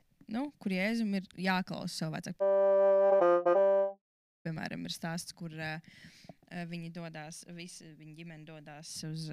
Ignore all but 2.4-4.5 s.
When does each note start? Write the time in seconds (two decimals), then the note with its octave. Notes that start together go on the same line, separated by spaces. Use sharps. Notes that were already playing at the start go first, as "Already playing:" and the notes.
Already playing: G3
3.12 G3
3.21 F3
3.46 F3
3.55 G3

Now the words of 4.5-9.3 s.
Piemēram, ir stāsts, kur uh, uh, viņi dodas, visi viņa ģimene dodas uz.